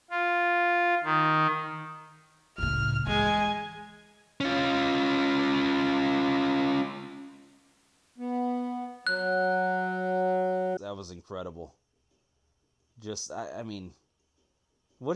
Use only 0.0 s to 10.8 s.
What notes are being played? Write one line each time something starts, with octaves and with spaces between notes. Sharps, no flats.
F4
D#3
C#2 A2 F6
E3 G#3 G#5
C#4 F4
B3
F#3 F#6